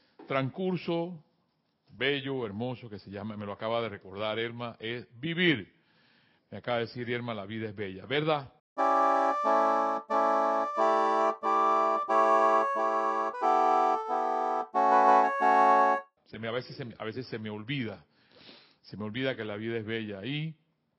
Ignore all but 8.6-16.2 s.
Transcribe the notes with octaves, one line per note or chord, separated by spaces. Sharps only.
C#4 E4 G4 D5
A3 C#4 E4
A3 C#4 E4 D5
A3 E4 G4
A3 E4 G4 D5
A3 E4 G4 C#5
A3 E4 G4
B4
B3 E4 G4 A4
B3 E4 G4
A3 C#4 F#4
B4
B4
C#5
A3 C#4 F#4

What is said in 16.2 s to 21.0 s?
Se me, a, veces se a veces se me olvida. Se me olvida que la vida es bella. Y